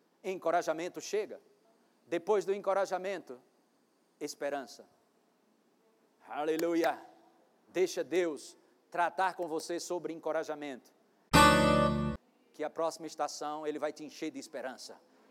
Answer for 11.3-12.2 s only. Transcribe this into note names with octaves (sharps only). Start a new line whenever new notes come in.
D2 F3 D4 D#4 B4 C#5 D5 A5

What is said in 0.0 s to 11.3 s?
encorajamento chega. Depois do encorajamento, esperança. Aleluia! Deixa Deus tratar com você sobre encorajamento,